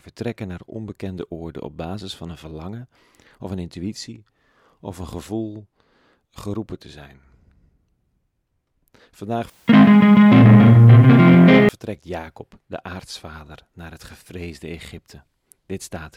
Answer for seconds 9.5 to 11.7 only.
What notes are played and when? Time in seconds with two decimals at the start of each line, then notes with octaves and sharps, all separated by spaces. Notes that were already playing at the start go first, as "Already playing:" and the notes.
9.69 A#3
9.73 G#3 C4
9.87 G#3
10.02 G#3
10.17 G#3
10.31 A#2 C4
10.46 G#3
10.60 A#2 A#3
10.75 A#2
10.89 C3 C4
11.04 C3
11.09 A#3
11.19 F3
11.28 C4
11.34 C3
11.47 G#3 C4